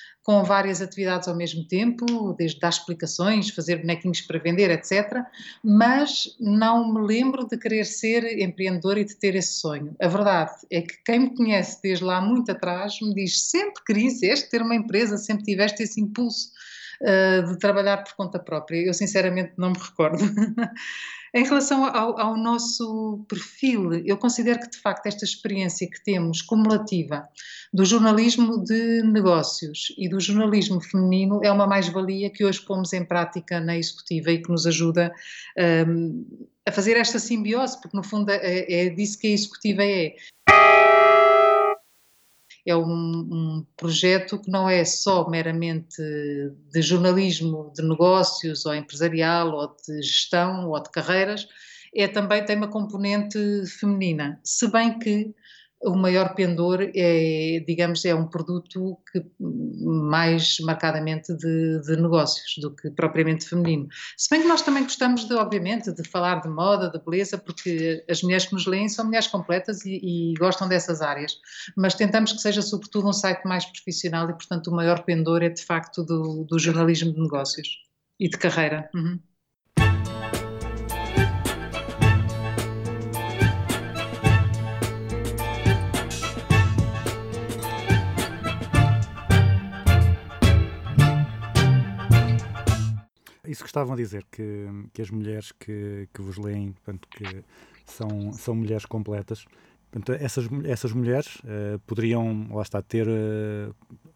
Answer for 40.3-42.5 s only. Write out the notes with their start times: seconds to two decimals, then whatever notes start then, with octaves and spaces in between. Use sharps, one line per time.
40.48 G4 G#4 D#5 E5